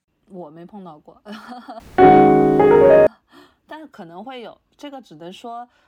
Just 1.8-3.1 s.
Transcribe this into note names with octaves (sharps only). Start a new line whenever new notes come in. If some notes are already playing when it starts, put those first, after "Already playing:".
D#3 G#3 C#4 F#4
G#4
A#4
C#5
D#5